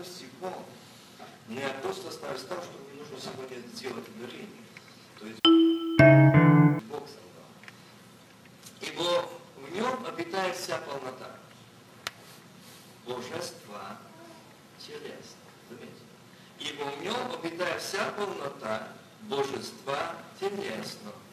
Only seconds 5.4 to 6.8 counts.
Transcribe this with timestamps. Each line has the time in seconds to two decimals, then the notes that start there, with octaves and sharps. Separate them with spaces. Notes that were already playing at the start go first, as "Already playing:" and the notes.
5.45 E4
5.99 C#3 D#4 E5
6.34 D3 E3